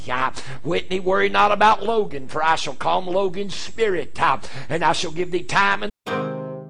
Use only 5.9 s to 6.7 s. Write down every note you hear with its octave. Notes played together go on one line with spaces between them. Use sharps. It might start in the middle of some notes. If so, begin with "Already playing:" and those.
C3 D#3 G#3 C4 G4